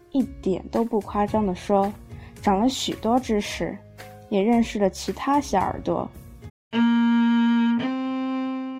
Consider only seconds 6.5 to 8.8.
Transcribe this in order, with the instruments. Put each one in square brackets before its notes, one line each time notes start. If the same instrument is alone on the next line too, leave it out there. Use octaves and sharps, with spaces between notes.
[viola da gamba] A#3
C4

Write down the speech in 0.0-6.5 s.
一点都不夸张地说，长了许多知识，也认识了其他小耳朵。